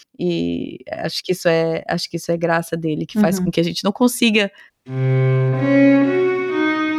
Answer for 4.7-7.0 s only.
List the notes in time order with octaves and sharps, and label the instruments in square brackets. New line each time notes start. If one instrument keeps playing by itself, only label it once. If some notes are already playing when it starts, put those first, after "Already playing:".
[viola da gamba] C3
C#4
F#4
D#4